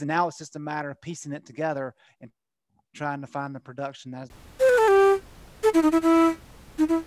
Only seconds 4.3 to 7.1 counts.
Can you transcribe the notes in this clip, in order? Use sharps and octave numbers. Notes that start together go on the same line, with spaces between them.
C5
B4
A4
G4
A4
E4
D#4
E4
E4
D#4
E4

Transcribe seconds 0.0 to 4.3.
And now it's just a matter of piecing it together and trying to find the production that has